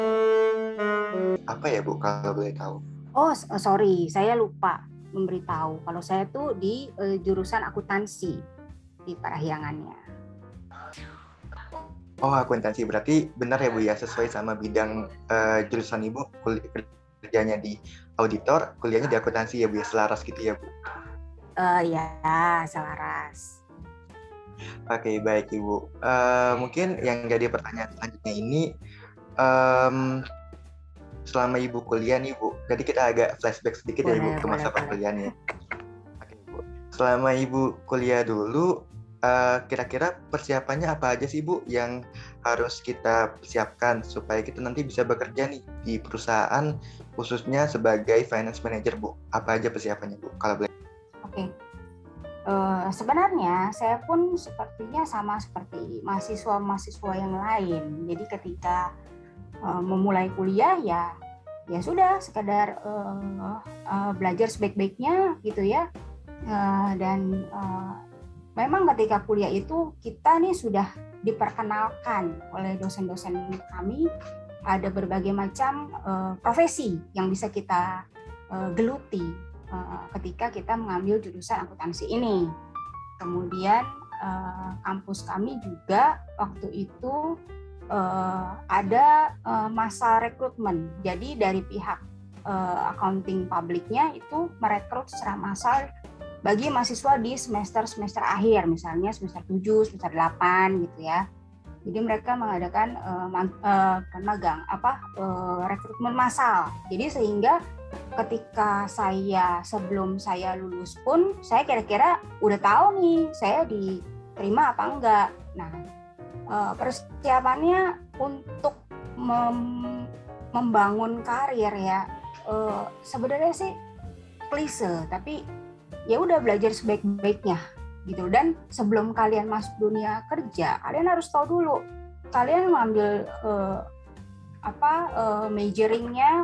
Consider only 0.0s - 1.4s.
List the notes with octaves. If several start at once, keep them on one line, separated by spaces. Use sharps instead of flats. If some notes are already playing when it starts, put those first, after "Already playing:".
Already playing: A3
G#3
F#3